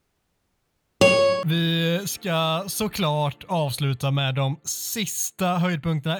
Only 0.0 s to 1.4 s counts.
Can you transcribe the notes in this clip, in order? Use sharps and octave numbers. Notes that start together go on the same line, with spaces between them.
C#5